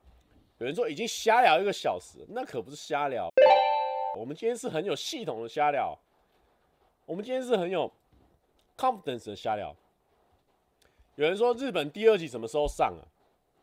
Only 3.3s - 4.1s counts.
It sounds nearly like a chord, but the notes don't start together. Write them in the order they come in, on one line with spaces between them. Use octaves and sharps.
C5 D5 A5 G5